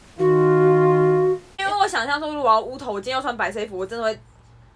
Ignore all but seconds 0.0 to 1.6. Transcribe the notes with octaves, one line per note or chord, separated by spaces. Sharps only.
D#3 F4 F#4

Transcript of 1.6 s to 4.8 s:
因为我想象说，如果我要乌头，我今天要穿白色衣服，我真的会